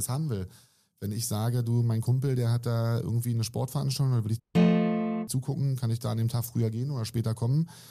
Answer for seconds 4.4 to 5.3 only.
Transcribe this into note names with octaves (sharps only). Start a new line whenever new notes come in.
F3 A3 D#5